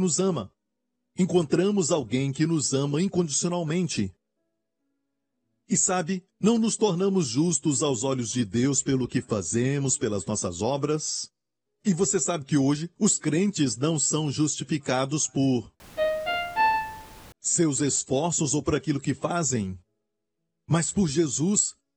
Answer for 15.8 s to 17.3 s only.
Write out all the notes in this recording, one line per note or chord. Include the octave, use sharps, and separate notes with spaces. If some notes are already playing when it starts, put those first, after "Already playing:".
D#5
F5
A5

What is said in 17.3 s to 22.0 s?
seus esforços ou por aquilo que fazem, mas por Jesus,